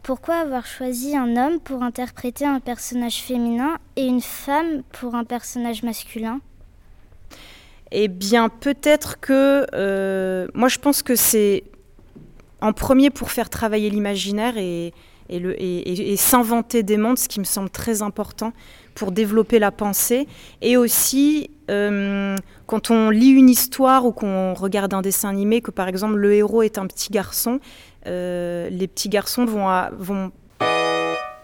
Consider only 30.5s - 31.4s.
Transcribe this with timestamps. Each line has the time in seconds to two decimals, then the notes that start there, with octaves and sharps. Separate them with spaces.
30.61 E3 E4 G#4 D5 D#5 F#5 D6 D#6